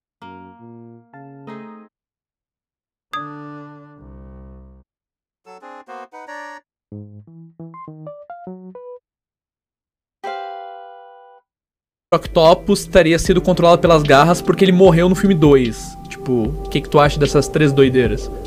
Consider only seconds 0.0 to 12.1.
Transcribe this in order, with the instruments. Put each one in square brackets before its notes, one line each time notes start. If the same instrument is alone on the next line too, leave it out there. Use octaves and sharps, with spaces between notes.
[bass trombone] F#2 [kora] A#3
[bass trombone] A#2
[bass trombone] C#3 [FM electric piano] F5 A5
[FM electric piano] A3 A#5 D#6 [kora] C4 D#4 G#4
[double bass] D3 D4 [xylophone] D#6 G#6
[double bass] C2
[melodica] F#3 A4 E6
C4 D4 G#4
A#3 B3 F#4 C5
D#4 B4 F#5
D4 C#5 D5 A#5
[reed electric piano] G#2
E3
E3
C6
D#3
D5
F5
F#3
B4
[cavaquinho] G4 B4 C5 F5